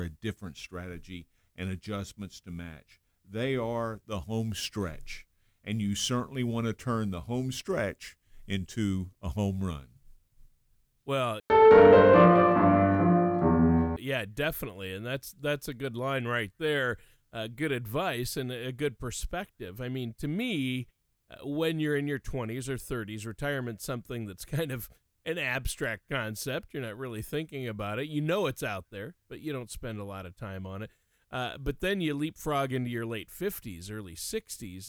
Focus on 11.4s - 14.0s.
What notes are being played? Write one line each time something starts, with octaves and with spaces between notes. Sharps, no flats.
A4
G2 A#4
C5
F3 D5
D5
G2
F3
E2